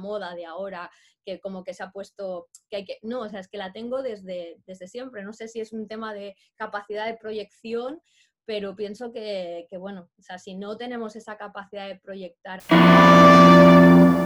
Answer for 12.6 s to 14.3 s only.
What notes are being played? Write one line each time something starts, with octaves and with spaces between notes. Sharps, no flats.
F2 E4 D5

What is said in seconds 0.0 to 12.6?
moda de ahora que como que se ha puesto, que no, o sea, es que la tengo desde, desde siempre. No sé si es un tema de capacidad de proyección, pero pienso que, que, bueno, o sea, si no tenemos esa capacidad de proyectar